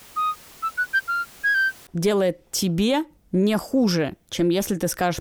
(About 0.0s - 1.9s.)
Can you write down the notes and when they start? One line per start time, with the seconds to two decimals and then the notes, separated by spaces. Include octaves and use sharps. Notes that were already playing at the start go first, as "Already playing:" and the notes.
0.16 D#6
0.63 E6
0.78 F#6
0.93 G6
1.08 F6
1.44 G#6
1.54 G6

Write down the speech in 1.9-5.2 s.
делает тебе не хуже, чем если ты скажешь